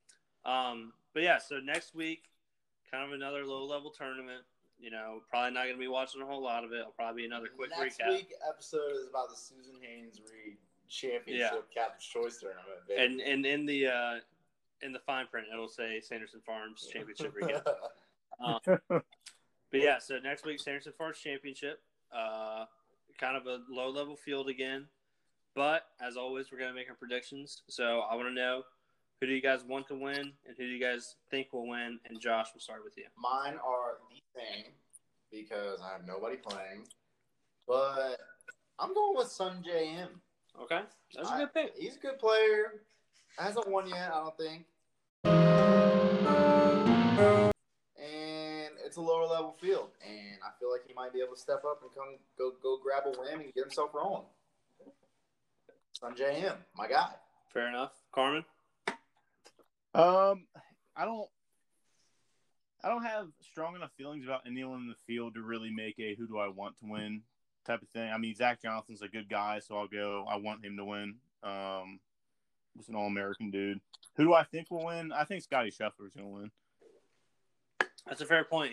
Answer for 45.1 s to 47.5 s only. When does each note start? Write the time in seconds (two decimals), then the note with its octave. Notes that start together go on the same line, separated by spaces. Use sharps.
45.25 E3 F#3 G#3 C5 D#5
45.58 G3
46.25 D4 A4
46.86 A#2 F3 A#3 B3
47.17 G#2 G#3 G4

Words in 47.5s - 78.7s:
And it's a lower level field. And I feel like he might be able to step up and come go go grab a win and get himself rolling. Sungjae Im, my guy. Fair enough. Carmen? Um, I don't. I don't have strong enough feelings about anyone in the field to really make a who do I want to win type of thing. I mean, Zach Johnson's a good guy, so I'll go. I want him to win. Um, just an all American dude. Who do I think will win? I think Scotty Scheffler's going to win. That's a fair point.